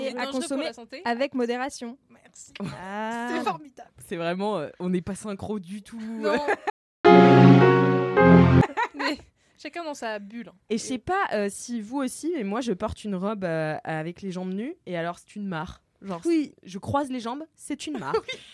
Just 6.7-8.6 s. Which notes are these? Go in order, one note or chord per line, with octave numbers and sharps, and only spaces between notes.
C3 F#3 C#4 F4 G#4
F#4 A#4
F2 C3 F3 G#4 C5